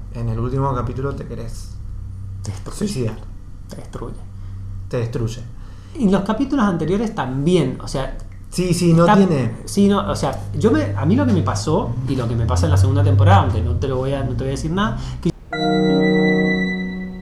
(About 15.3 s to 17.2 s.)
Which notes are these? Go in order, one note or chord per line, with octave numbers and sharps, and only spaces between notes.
D#3 F#3 B3 F5 B6
C#4